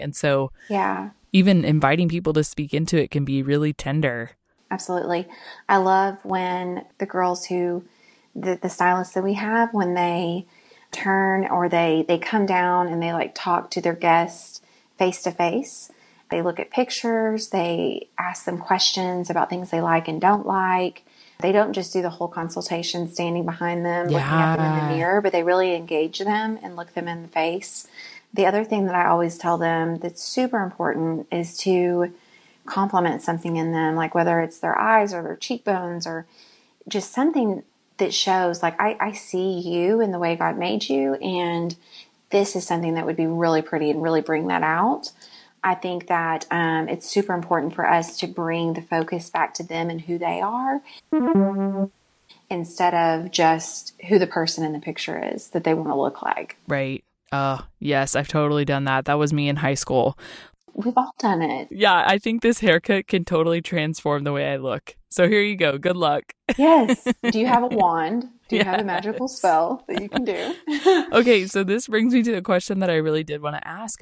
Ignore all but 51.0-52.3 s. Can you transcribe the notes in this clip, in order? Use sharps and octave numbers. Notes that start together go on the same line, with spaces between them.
D#4
B3
E4
G3